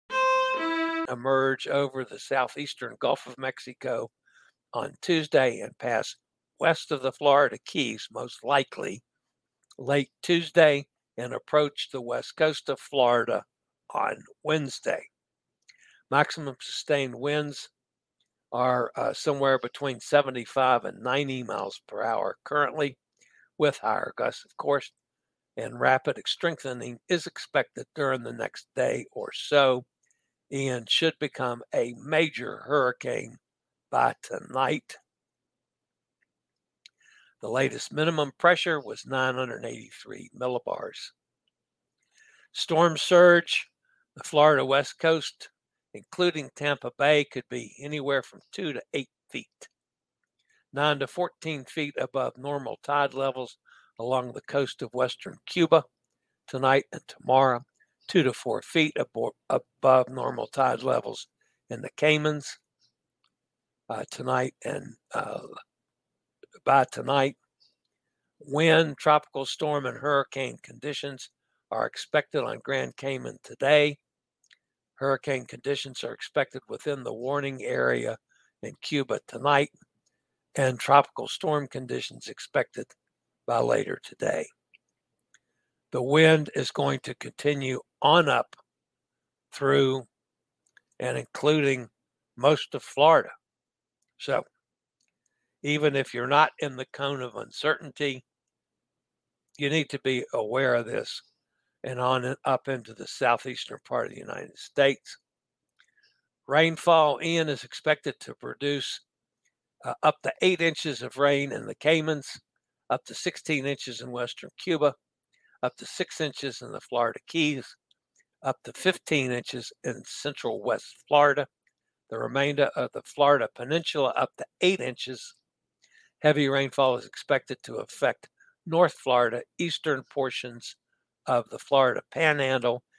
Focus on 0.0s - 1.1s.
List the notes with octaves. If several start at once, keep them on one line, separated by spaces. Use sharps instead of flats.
C5
E4